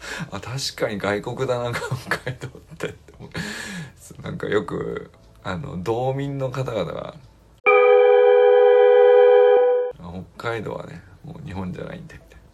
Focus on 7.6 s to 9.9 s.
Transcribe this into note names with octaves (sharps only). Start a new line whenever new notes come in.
G#4 B4 G5